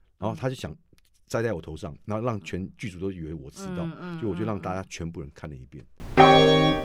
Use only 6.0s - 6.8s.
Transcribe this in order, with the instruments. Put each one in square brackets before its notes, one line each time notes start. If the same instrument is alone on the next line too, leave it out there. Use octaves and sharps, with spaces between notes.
[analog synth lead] D#3 [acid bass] C4 [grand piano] G4 D#5 G5 [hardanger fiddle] C#5 C#6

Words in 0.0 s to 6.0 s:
然后他就想栽在我头上，然后让全剧组都以为我知道，嗯嗯就我就让大家全部人看了一遍，